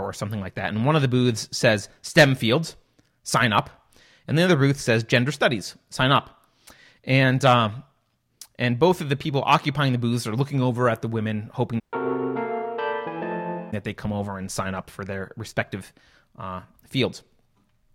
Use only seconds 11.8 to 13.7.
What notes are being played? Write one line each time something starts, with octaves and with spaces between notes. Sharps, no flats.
C3 F#4 A4 A#4
A#3 A4 A#4 F5
A4 D5 A5 B5 G6 A6
E3 G#5
F3 A3 D#5 A5